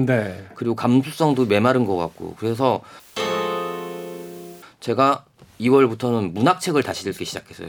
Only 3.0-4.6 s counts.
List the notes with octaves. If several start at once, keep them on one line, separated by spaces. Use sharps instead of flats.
F3 G#3 A3 C4 F#4 D#6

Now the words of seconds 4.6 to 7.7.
제가 2월부터는 문학책을 다시 읽기 시작했어요.